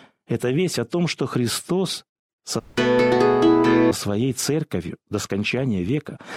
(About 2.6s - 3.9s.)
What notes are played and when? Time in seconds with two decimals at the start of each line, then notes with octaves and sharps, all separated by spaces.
2.77 B2 A3 B4
2.99 A4
3.12 F#4
3.20 G#4
3.42 E4
3.64 B2 A3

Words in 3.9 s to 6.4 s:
своей церковью до скончания века.